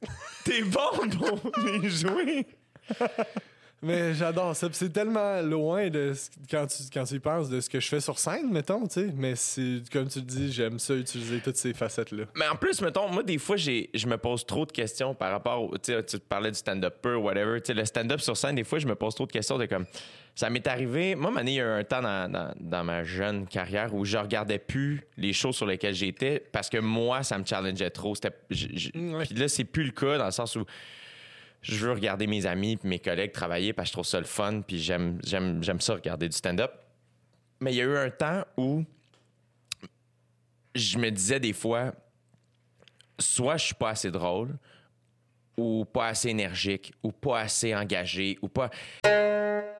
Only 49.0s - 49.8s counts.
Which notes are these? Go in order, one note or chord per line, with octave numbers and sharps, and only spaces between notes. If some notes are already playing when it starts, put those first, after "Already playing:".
G#3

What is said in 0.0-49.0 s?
T'es bon pour les jouer. Mais j'adore ça. C'est tellement loin de ce- quand tu, quand tu y penses de ce que je fais sur scène, mettons, tu sais. Mais c'est comme tu le dis, j'aime ça utiliser toutes ces facettes-là. Mais en plus, mettons, moi, des fois, j'ai, je me pose trop de questions par rapport au. Tu parlais du stand-up pur, whatever. Tu sais, le stand-up sur scène, des fois, je me pose trop de questions de comme. Ça m'est arrivé. Moi, Mané, il y a eu un temps dans, dans, dans ma jeune carrière où je regardais plus les shows sur lesquelles j'étais parce que moi, ça me challengeait trop. C'était, Ouais. Puis là, c'est plus le cas dans le sens où je veux regarder mes amis puis mes collègues travailler parce que je trouve ça le fun puis j'aime, j'aime, j'aime ça regarder du stand-up. Mais il y a eu un temps où je me disais des fois, soit je suis pas assez drôle, ou pas assez énergique, ou pas assez engagé, ou pas.